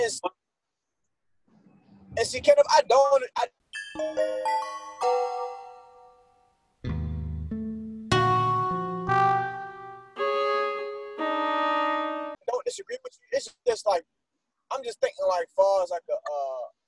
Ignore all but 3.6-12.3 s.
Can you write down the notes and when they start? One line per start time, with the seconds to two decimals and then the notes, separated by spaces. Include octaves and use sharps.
3.73 G#6 A6 E7 G7
3.95 D#4 D#5
4.17 C5 D#5 A#6
4.45 A5 B6
4.62 C#6
5.01 B4 F#5 G5 A#5 D6
6.84 D#2 G#2 B2
7.51 A3
8.12 A#2 D3 D#3 F#4
8.71 F3
9.08 B2 G4
10.17 G#4 C#5
11.19 D4 D#4